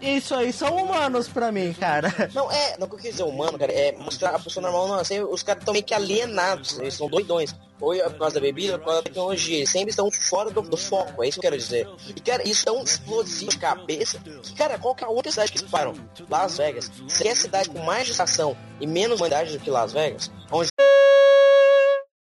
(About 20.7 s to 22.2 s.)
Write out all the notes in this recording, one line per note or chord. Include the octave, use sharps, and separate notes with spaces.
C#5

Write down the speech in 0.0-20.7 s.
Isso aí são humanos pra mim, cara. Não, é, não que eu quis dizer humano, cara, é mostrar a pessoa normal, não, assim, os caras estão meio que alienados, eles são doidões. Ou é por causa da bebida, ou por causa da tecnologia, eles sempre estão fora do, do foco, é isso que eu quero dizer. E, cara, isso é um explosivo de cabeça, que, cara, qual que é a outra cidade que eles param? Las Vegas. Se é a cidade com mais distração e menos humanidade do que Las Vegas, onde